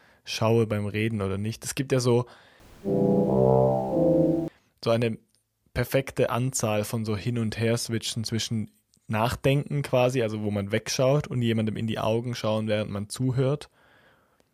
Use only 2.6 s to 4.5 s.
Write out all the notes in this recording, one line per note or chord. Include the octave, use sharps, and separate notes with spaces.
G#2 C#3 E3 G3
C2
E2 D#3 C#4 E4 C5